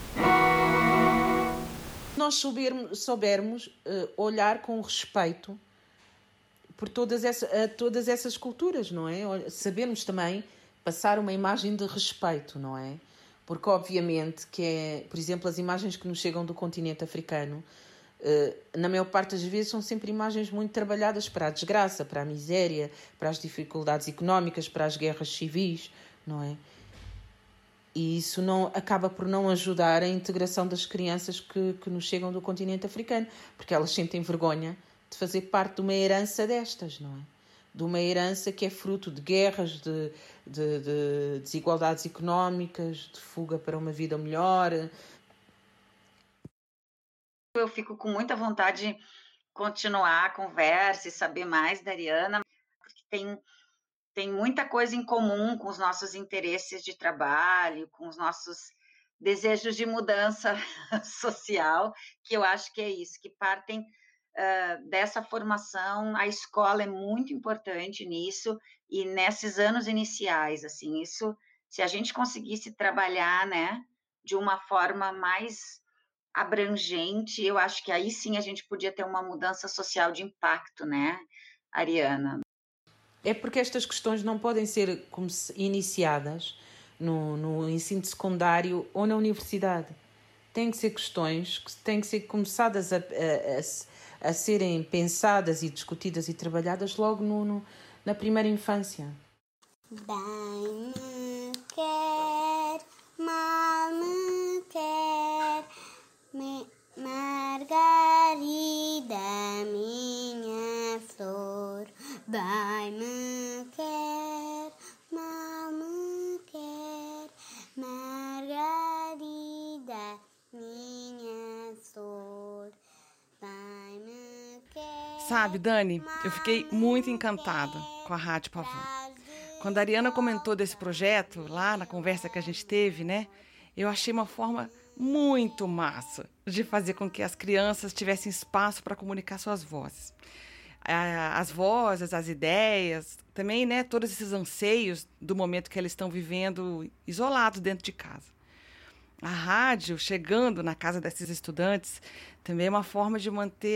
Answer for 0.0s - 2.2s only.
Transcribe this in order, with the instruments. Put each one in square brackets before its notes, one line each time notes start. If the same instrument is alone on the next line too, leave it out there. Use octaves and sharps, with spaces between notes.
[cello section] E3 A#3 F#4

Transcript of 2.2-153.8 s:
nós soubermos, soubermos olhar com respeito por todas, essa, todas essas culturas, não é? Sabemos também passar uma imagem de respeito, não é? Porque, obviamente, que é, por exemplo, as imagens que nos chegam do continente africano, na maior parte das vezes, são sempre imagens muito trabalhadas para a desgraça, para a miséria, para as dificuldades económicas, para as guerras civis, não é? E isso não acaba por não ajudar a integração das crianças que, que nos chegam do continente africano, porque elas sentem vergonha de fazer parte de uma herança destas, não é? De uma herança que é fruto de guerras, de, de, de desigualdades económicas, de fuga para uma vida melhor. Eu fico com muita vontade de continuar a conversa e saber mais da Ariana, porque tem, tem muita coisa em comum com os nossos interesses de trabalho, com os nossos desejos de mudança social, que eu acho que é isso, que partem uh, dessa formação, a escola é muito importante nisso, e nesses anos iniciais, assim, isso, se a gente conseguisse trabalhar, né, de uma forma mais abrangente, eu acho que aí sim a gente podia ter uma mudança social de impacto, né, Ariana? É porque estas questões não podem ser iniciadas no, no ensino secundário ou na universidade. Têm que ser questões que têm que ser começadas a, a, a, a serem pensadas e discutidas e trabalhadas logo no, no na primeira infância. Bem quer, mal me Margarida, minha flor, bem me quer, mal me quer, Margarida, minha flor, bem me quer. Sabe, Dani, eu fiquei muito encantada com a Rádio Pavão. Quando a Ariana comentou desse projeto, lá na conversa que a gente teve, né? Eu achei uma forma muito massa de fazer com que as crianças tivessem espaço para comunicar suas vozes. As vozes, as ideias, também, né, todos esses anseios do momento que eles estão vivendo isolados dentro de casa. A rádio chegando na casa desses estudantes também é uma forma de manter